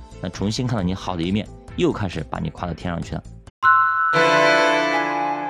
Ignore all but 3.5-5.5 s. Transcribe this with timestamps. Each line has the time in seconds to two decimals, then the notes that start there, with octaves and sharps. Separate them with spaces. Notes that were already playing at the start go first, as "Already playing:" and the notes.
3.63 C6 E6 F#6
4.13 D3 F3 E4 A4 B4
4.93 G#5